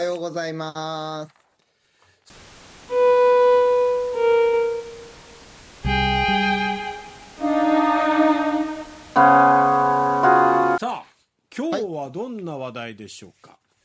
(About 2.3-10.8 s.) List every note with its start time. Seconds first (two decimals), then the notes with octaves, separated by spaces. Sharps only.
2.92 B4
4.16 A#4
5.84 C2 G3 G#4 G5
6.28 G3
7.41 D4 D#4 F5
9.16 C#3 B3 C#4 C5
10.23 F4 F#4 G#4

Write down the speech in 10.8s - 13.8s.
さあ、今日はどんな話題でしょうか、